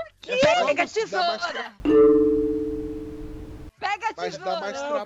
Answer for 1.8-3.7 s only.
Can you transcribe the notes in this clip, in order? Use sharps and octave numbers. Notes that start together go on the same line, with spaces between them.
D4 D#4 A4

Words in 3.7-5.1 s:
Pega a Mas dá mais tesoura.